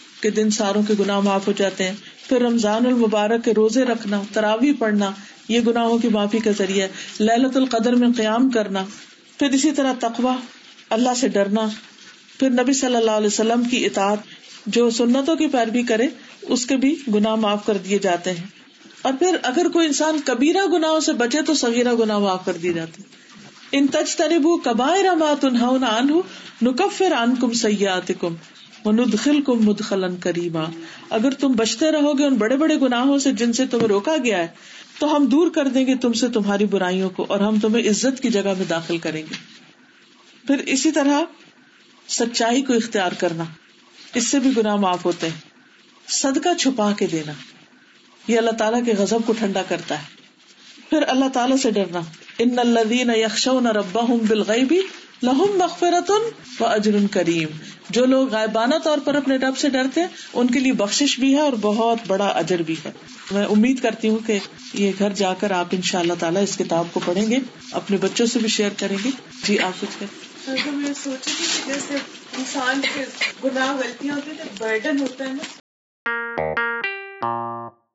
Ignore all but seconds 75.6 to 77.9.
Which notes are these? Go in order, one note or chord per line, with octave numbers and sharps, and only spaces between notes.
A#3
D#2
A#3
G4
A#2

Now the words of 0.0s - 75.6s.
کے دن ساروں کے گناہ معاف ہو جاتے ہیں۔ پھر رمضان المبارک کے روزے رکھنا تراوی پڑھنا، یہ گناہوں کی معافی کا ذریعہ ہے۔ للت القدر میں قیام کرنا، پھر اسی طرح تقوا اللہ سے ڈرنا، پھر نبی صلی اللہ علیہ وسلم کی اطاعت، جو سنتوں کی پیروی کرے، اس کے بھی گناہ معاف کر دیے جاتے ہیں۔ اور پھر اگر کوئی انسان کبیرہ گناہوں سے بچے تو سگیرہ گناہ معاف کر دیے جاتے ان تج ترب کبائر نکفر ان کم سیات کم ندخل کم مدخلن کریما۔ اگر تم بچتے رہو گے ان بڑے بڑے گناہوں سے جن سے تمہیں روکا گیا ہے، تو ہم دور کر دیں گے تم سے تمہاری برائیوں کو اور ہم تمہیں عزت کی جگہ میں داخل کریں گے۔ پھر اسی طرح سچائی کو اختیار کرنا، اس سے بھی گناہ معاف ہوتے ہیں۔ صدقہ چھپا کے دینا، یہ اللہ تعالیٰ کے غزب کو ٹھنڈا کرتا ہے۔ پھر اللہ تعالیٰ سے ڈرنا، ان الدین یکشون ربا ہوں بالغیبی لہم مغفرت و اجر کریم۔ جو لوگ غائبانہ طور پر اپنے رب سے ڈرتے ہیں ان کے لیے بخش بھی ہے اور بہت بڑا اجر بھی ہے۔ میں امید کرتی ہوں کہ یہ گھر جا کر آپ ان شاء اللہ تعالیٰ اس کتاب کو پڑھیں گے، اپنے بچوں سے بھی شیئر کریں گے۔ جی آپ کچھ میں سوچی تھی کہ جیسے انسان کے گناہ غلطیاں ہوتی ہیں برڈن ہوتا ہے نا